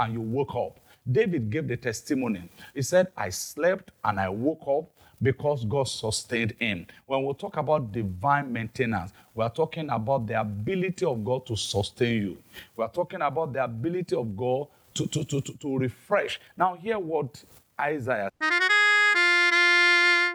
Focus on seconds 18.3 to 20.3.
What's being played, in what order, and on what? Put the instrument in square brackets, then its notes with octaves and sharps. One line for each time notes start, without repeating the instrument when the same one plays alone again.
[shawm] D#4
F4
F#4
G#4
F4
F4